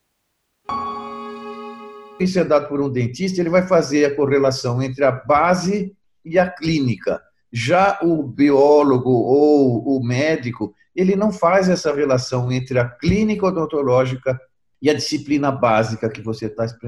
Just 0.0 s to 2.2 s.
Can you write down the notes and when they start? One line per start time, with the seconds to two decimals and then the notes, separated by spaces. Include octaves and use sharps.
0.69 A#3 G#4 C#5 G#5 C#6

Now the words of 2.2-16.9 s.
isso é dado por um dentista, ele vai fazer a correlação entre a base e a clínica. Já o biólogo ou o médico, ele não faz essa relação entre a clínica odontológica e a disciplina básica que você está